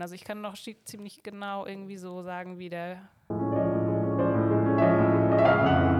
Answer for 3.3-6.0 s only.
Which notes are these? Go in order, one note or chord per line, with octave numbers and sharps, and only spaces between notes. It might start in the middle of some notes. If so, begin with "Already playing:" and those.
Already playing: A2 F3 G#3
C#4
D5
F3 C#5 D#5
A2
G#3
C#4
F3 C5 D5
A2
G#3
C#4
E5
F3 C#5 D#5
A2
G#3
C#4 D#5
E5
C#3 D#5 F5
F2
E5 F#5
E3